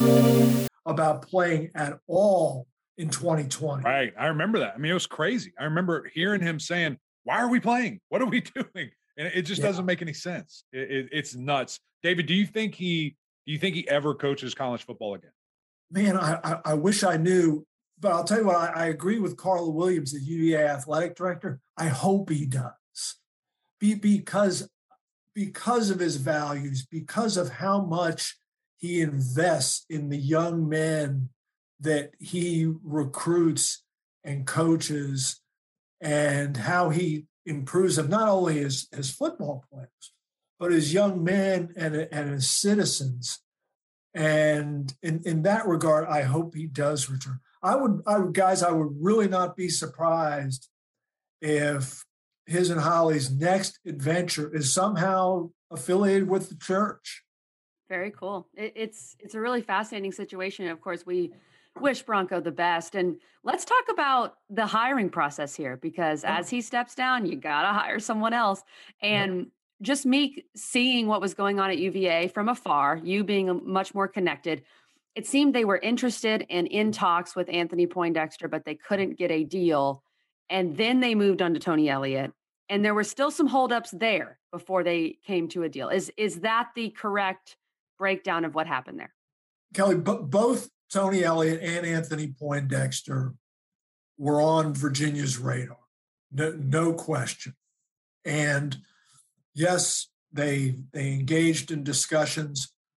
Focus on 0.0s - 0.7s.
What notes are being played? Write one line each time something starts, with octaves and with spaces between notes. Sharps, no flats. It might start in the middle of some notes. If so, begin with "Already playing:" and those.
Already playing: C3 A#3 D5